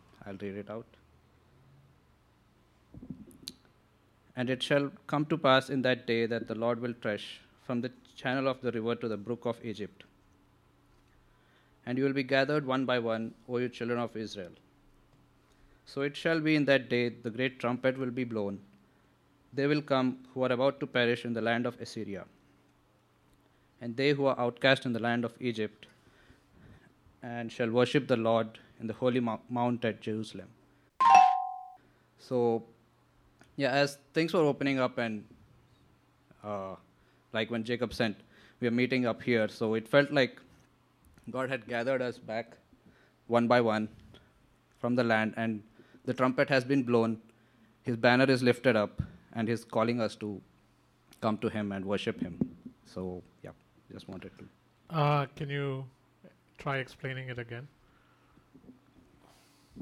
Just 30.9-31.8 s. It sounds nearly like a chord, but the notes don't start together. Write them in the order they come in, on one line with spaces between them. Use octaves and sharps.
C6 A#5 G5 F#5